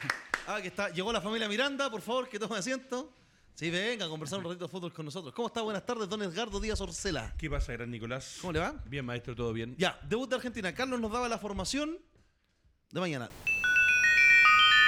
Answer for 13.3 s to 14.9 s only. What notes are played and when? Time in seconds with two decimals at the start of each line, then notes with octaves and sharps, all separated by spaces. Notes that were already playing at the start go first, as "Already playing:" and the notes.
13.47 E7
13.64 F#6
13.76 E7
13.88 D#7
14.04 A#6
14.17 D7
14.30 A#6
14.45 D#6
14.59 G7
14.71 A6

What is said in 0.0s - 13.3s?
Ah, que está. Llegó la familia Miranda, por favor, que tome asiento. Sí, venga a conversar un ratito de fútbol con nosotros. ¿Cómo está? Buenas tardes, don Edgardo Díaz Orcela. ¿Qué pasa, gran Nicolás? ¿Cómo le va? Bien, maestro, todo bien. Ya, debut de Argentina. Carlos nos daba la formación de mañana.